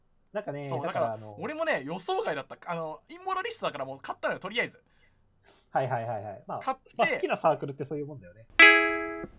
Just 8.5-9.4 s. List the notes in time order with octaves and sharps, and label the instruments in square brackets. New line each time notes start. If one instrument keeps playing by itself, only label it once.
[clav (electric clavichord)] E4 G#4